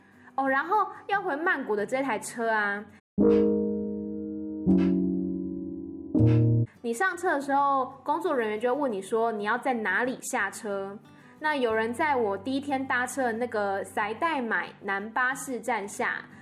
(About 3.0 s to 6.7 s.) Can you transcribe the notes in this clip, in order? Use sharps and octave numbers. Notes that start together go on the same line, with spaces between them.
G#3 D#4 A#4
F#3 C#4 E4
A#2 A#3 D#4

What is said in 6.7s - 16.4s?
你上车的时候，工作人员就会问你说你要在哪里下车。那有人在我第一天搭车的那个塞代买南巴士站下，